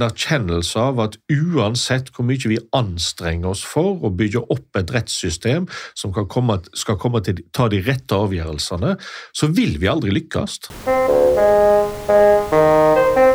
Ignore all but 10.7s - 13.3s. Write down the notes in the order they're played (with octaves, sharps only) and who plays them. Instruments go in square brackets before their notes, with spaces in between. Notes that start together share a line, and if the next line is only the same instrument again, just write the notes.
[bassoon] C4
D2
G#3
G#3
D#3
C5
C4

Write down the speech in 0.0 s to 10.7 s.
en erkjennelse av at uansett hvor mye vi anstrenger oss for å bygge opp et rettssystem som komme, skal komme til ta de rette avgjørelsene, så vil vi aldri lykkes.